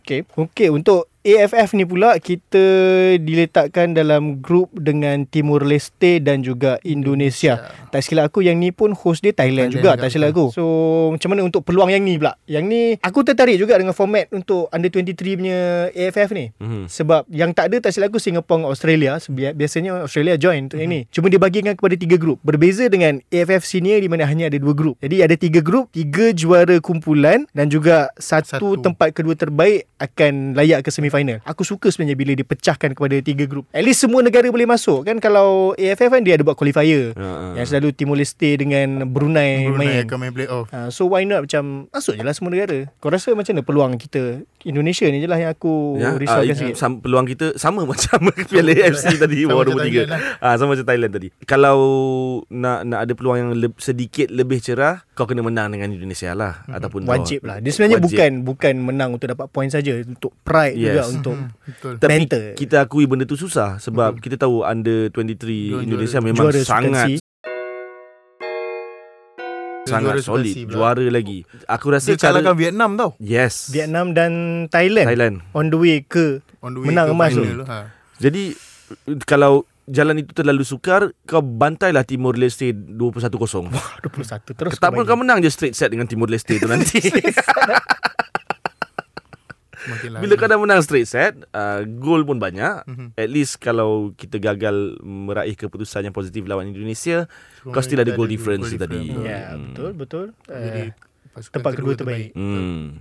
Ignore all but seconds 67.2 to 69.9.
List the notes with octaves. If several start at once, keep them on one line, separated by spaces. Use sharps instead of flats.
F#4 B4 D#5
F#4 A#4 D#5 G#5
F4 B4 F#5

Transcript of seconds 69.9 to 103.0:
sangat Juara solid. Pula. Juara lagi. Aku rasa Dia kalahkan Vietnam tau. Yes. Vietnam dan Thailand, Thailand. on the way ke On the way Menang emas tu. Ha. Jadi kalau jalan itu terlalu sukar, kau bantailah Timor Leste 21-0. 21 terus Tak pun kau menang je straight set dengan Timor Leste tu nanti. Makin Bila kau dah menang straight set, uh, gol pun banyak. Mhm. At least kalau kita gagal meraih keputusan yang positif lawan Indonesia, So, kau still ada goal difference goal tu tadi. Ya, Hmm. betul betul. Jadi Uh, pasukan tempat kedua terbaik. Hmm.